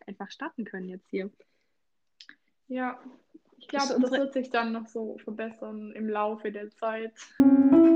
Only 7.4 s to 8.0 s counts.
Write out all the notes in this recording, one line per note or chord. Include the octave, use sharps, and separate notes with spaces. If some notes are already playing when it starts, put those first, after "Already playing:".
Already playing: C4 C#4
E4